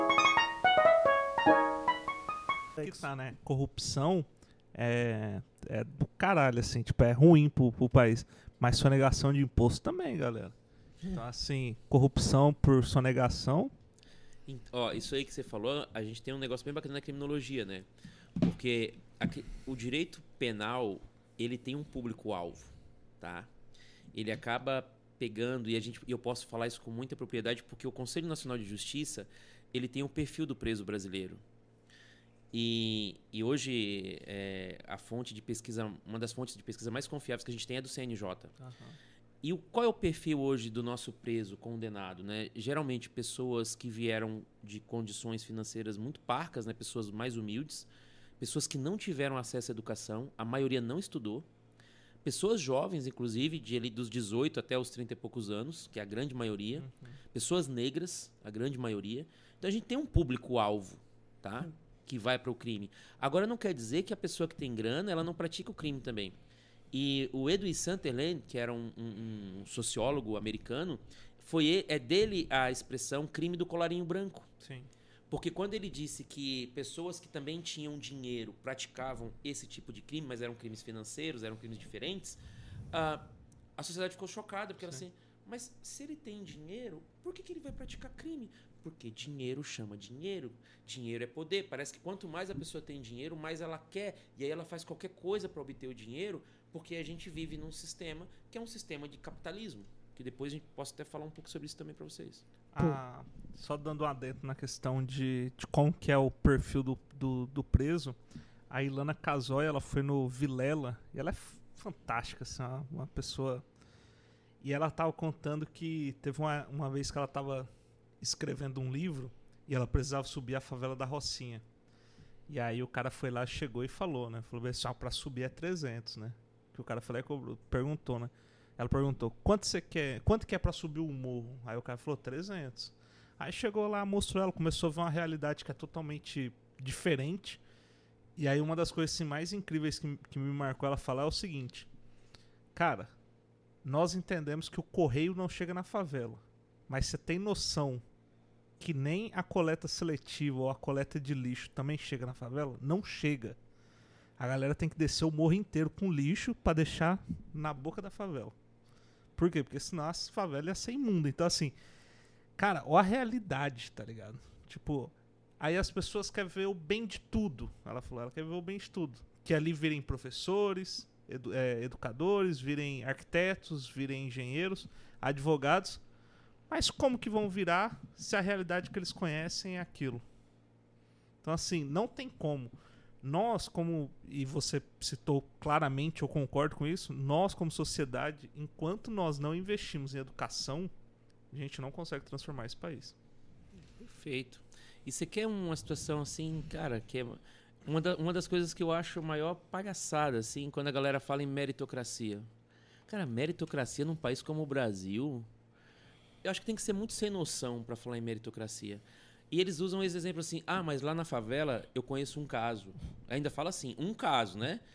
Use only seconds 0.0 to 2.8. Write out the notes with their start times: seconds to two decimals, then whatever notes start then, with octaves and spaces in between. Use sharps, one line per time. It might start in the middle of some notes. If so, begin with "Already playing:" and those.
Already playing: E4 G#4 C#5
0.10 C#6
0.18 D#6
0.25 C#6
0.37 A#5
0.64 F#5
0.77 D#5
0.85 E5
1.05 C#5
1.38 A#5
1.46 D#4 A#4 C#5 G#5
1.88 B5
2.08 C#6
2.29 D#6
2.49 C#6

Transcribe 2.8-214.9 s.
E aí que tá, né? Corrupção é, é do caralho, assim, tipo, é ruim pro, pro país. Mas sonegação de imposto também, galera. Então, assim, corrupção por sonegação Ó, isso aí que você falou, a gente tem um negócio bem bacana na criminologia, né? Porque o direito penal, ele tem um público-alvo, tá? Ele acaba pegando, e a gente, eu posso falar isso com muita propriedade, porque o Conselho Nacional de Justiça, ele tem o perfil do preso brasileiro. E, e hoje, é, a fonte de pesquisa, uma das fontes de pesquisa mais confiáveis que a gente tem é do CNJ. Uhum. E o, qual é o perfil hoje do nosso preso condenado? Né? Geralmente pessoas que vieram de condições financeiras muito parcas, né? pessoas mais humildes, pessoas que não tiveram acesso à educação, a maioria não estudou, pessoas jovens, inclusive, de ali, dos 18 até os 30 e poucos anos, que é a grande maioria, uhum. pessoas negras, a grande maioria. Então a gente tem um público-alvo, tá? Uhum. Que vai para o crime. Agora não quer dizer que a pessoa que tem grana, ela não pratica o crime também. E o Edwin Sunderland, que era um, um, um, sociólogo americano, foi é dele a expressão crime do colarinho branco. Sim. Porque quando ele disse que pessoas que também tinham dinheiro praticavam esse tipo de crime, mas eram crimes financeiros, eram crimes diferentes, a, a sociedade ficou chocada, porque Sim. era assim, mas se ele tem dinheiro, por que, que ele vai praticar crime? Porque dinheiro chama dinheiro. Dinheiro é poder. Parece que quanto mais a pessoa tem dinheiro, mais ela quer. E aí ela faz qualquer coisa para obter o dinheiro, porque a gente vive num sistema que é um sistema de capitalismo. Que depois a gente possa até falar um pouco sobre isso também para vocês. Ah, só dando um adentro na questão de, de como que é o perfil do, do, do preso. A Ilana Casoy, ela foi no Vilela e ela é fantástica, assim, uma pessoa e ela estava contando que teve uma, uma vez que ela estava escrevendo um livro e ela precisava subir a favela da Rocinha. E aí o cara foi lá, chegou e falou, né? Falou, pessoal, para subir é 300, né? Que o cara falou, é perguntou, né? Ela perguntou, quanto você quer, quanto que é subir o morro? Aí o cara falou, 300. Aí chegou lá, mostrou ela, começou a ver uma realidade que é totalmente diferente. E aí uma das coisas assim, mais incríveis que, que me marcou ela falar é o seguinte. Cara, nós entendemos que o correio não chega na favela. Mas você tem noção que nem a coleta seletiva ou a coleta de lixo também chega na favela? Não chega. A galera tem que descer o morro inteiro com lixo para deixar na boca da favela. Por quê? Porque senão a favela ia ser imunda. Então, assim, cara, ó a realidade, tá ligado? Tipo, aí as pessoas querem ver o bem de tudo. Ela falou, ela quer ver o bem de tudo. Que ali virem professores, edu é, educadores, virem arquitetos, virem engenheiros, advogados. Mas como que vão virar se a realidade que eles conhecem é aquilo? Então, assim, não tem como. Nós, como. E você citou claramente, eu concordo com isso. Nós, como sociedade, enquanto nós não investimos em educação, a gente não consegue transformar esse país. Perfeito. E você quer uma situação assim, cara, que é uma, da, uma das coisas que eu acho maior palhaçada, assim, quando a galera fala em meritocracia. Cara, meritocracia num país como o Brasil, eu acho que tem que ser muito sem noção para falar em meritocracia. E eles usam esse exemplo assim: ah, mas lá na favela eu conheço um caso. Ainda fala assim: um caso, né?